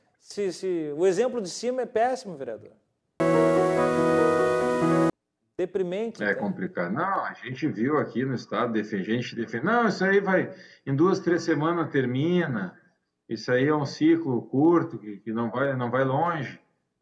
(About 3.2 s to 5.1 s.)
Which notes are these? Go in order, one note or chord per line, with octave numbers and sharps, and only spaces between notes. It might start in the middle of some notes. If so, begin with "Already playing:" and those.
Already playing: E3 B3 F#4 C#5 E5
A#4
F#4
E5
B3 B4 D#5
E3
A#4
F#4
B3
E3
C#5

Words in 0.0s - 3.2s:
se, se, o exemplo de cima é péssimo, vereador.